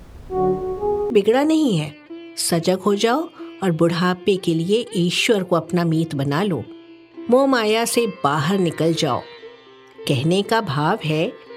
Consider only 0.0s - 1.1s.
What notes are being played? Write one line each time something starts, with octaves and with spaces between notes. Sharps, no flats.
F#2 D3 F#3 F#4
E2 G#4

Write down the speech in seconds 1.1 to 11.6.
बिगड़ा नहीं है। सजग हो जाओ और बुढ़ापे के लिए ईश्वर को अपना मीत बना लो। मोह माया से बाहर निकल जाओ। कहने का भाव है,